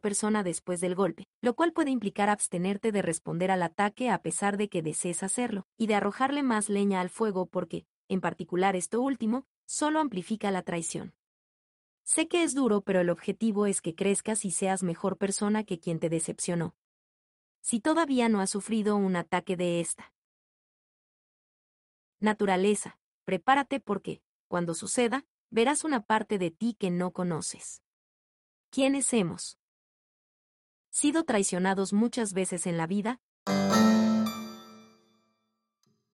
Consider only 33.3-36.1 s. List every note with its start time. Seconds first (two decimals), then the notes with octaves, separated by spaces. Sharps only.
33.47 G2 D3
33.70 F2 A2 A3 A4 A#5
34.26 D6